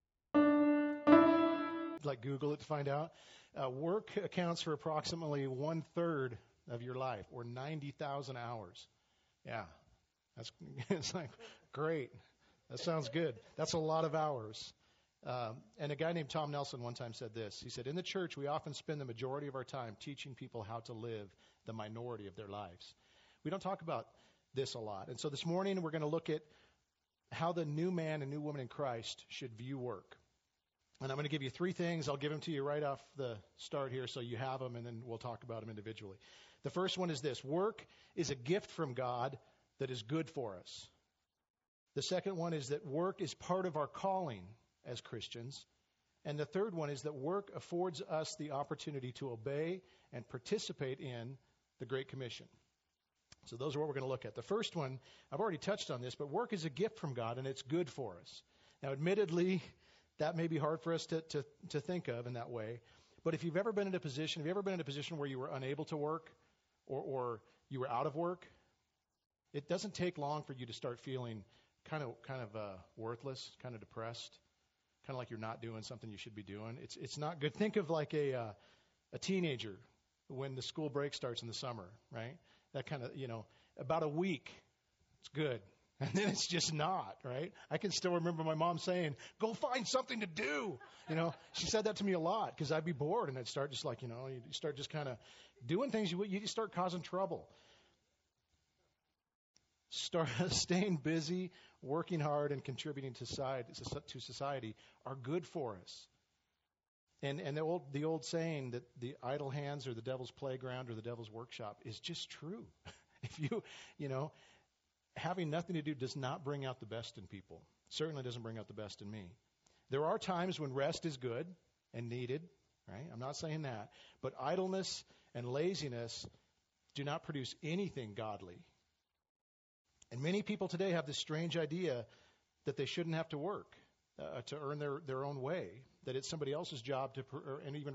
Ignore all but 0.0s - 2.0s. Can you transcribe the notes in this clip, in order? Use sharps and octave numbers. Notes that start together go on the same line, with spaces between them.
D4
D4
E4